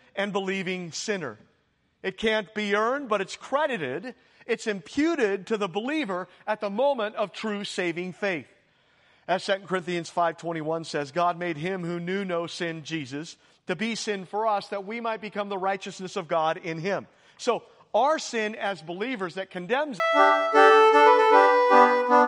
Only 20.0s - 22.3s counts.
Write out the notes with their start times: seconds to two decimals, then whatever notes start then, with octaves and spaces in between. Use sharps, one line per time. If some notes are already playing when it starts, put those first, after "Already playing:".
Already playing: E5
20.15 D4 G4
20.54 D4 G4 A4
20.92 D4 A4
21.06 B4
21.18 A4
21.31 D4 G4 B4
21.70 B3 D4 G4
22.09 B3 D4